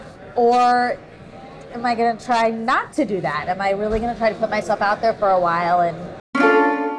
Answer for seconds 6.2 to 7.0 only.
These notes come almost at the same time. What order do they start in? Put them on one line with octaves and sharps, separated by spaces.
C#4 D4 F4 A4